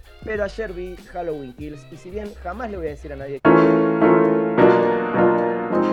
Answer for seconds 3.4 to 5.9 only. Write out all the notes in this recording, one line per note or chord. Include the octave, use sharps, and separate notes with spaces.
E3 A3 C#4 F4 A#4
E3 A3 C#4 F4 A#4
B2 F#3 A#3 D4 F4
B2 F#3 A#3 D4 F4
F3 G#3 C4 D#4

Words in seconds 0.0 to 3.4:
Pero ayer vi Halloween Kills y si bien jamás le voy a decir a nadie